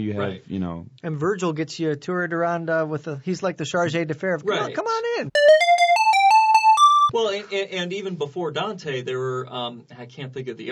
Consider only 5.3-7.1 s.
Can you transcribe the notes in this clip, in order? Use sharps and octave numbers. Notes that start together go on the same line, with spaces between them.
D5
D#5
F5
F5
A5
G5
A5
A5
D6